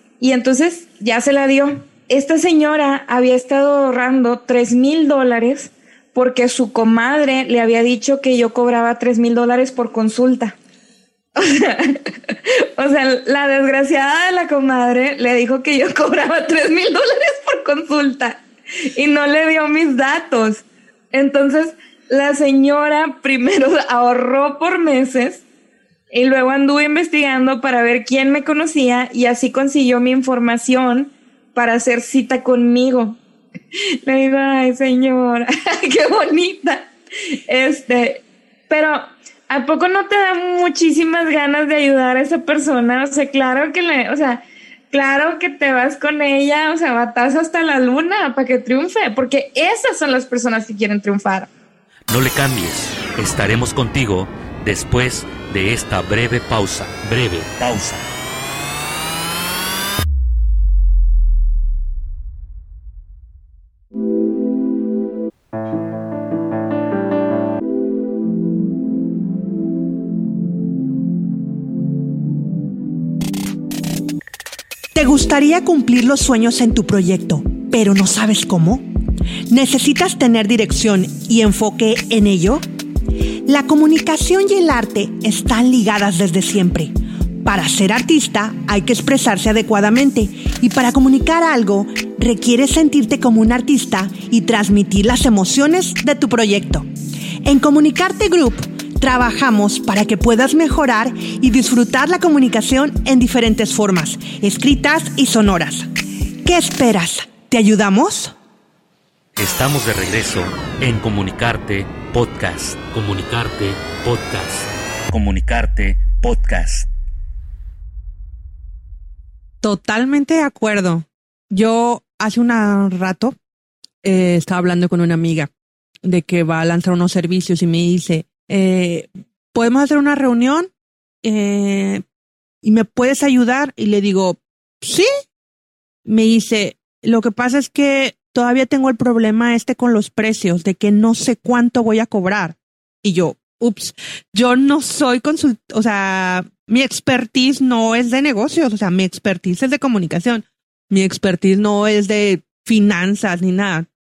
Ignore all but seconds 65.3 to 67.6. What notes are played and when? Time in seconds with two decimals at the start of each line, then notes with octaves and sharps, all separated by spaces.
65.53 A2
65.73 E3
65.92 A2
66.12 D4
66.31 E3
66.51 A2
66.71 D4
66.92 G3
67.11 D4
67.30 A2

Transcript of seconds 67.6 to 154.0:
¿Te gustaría cumplir los sueños en tu proyecto, pero no sabes cómo? ¿Necesitas tener dirección y enfoque en ello? La comunicación y el arte están ligadas desde siempre. Para ser artista hay que expresarse adecuadamente y para comunicar algo requiere sentirte como un artista y transmitir las emociones de tu proyecto. En Comunicarte Group trabajamos para que puedas mejorar y disfrutar la comunicación en diferentes formas, escritas y sonoras. ¿Qué esperas? ¿Te ayudamos? Estamos de regreso en Comunicarte Podcast. Comunicarte Podcast. Comunicarte Podcast. Totalmente de acuerdo. Yo hace un rato eh, estaba hablando con una amiga de que va a lanzar unos servicios y me dice, eh, ¿podemos hacer una reunión? Eh, ¿Y me puedes ayudar? Y le digo, sí. Me dice, lo que pasa es que todavía tengo el problema este con los precios, de que no sé cuánto voy a cobrar. Y yo, ups, yo no soy consult, o sea, mi expertise no es de negocios, o sea, mi expertise es de comunicación. Mi expertise no es de finanzas ni nada.